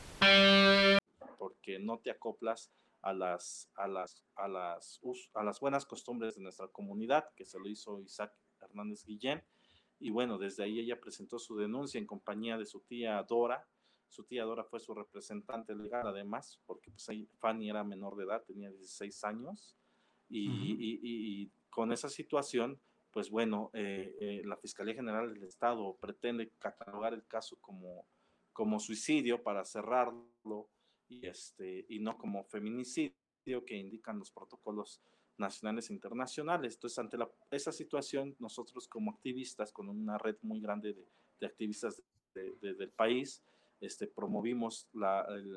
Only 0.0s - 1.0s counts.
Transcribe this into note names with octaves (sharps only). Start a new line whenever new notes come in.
G3